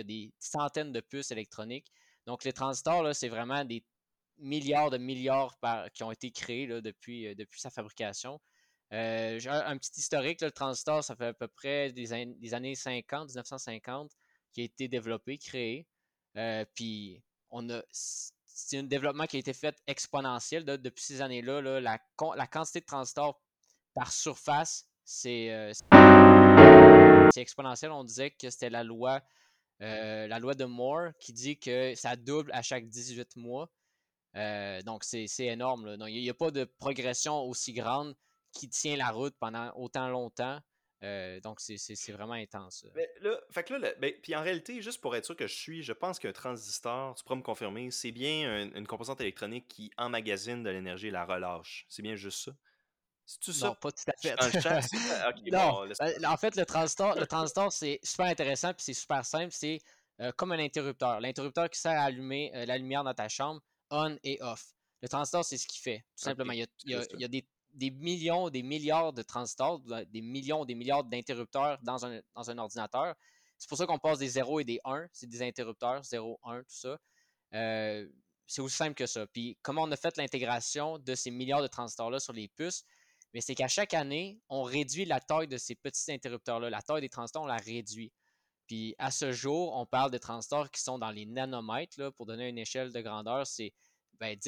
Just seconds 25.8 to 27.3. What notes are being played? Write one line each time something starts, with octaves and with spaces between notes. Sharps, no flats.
G2 F#3 C4 D#4
F#2 D#3 F#3 A3